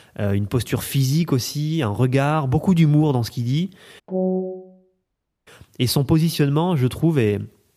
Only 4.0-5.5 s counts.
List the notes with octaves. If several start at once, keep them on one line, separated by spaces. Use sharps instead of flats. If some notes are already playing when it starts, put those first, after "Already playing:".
F#3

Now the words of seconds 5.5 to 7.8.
Et son positionnement, je trouve, est,